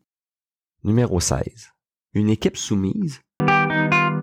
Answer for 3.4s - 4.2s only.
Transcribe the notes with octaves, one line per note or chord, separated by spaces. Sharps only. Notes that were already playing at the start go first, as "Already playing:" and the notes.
Already playing: D#3 G3 B3
G4
D#4
F4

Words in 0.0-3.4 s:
Numéro 16. Une équipe soumise,